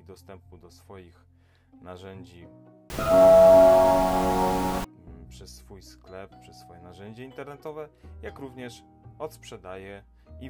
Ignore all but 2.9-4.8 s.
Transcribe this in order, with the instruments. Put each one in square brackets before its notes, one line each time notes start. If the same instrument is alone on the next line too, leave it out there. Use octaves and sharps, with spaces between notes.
[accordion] D2 D#6 F6 [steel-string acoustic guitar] E5
[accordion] F#3 A#3 C#4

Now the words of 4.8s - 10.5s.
przez swój sklep, przez swoje narzędzie internetowe, jak również odsprzedaje i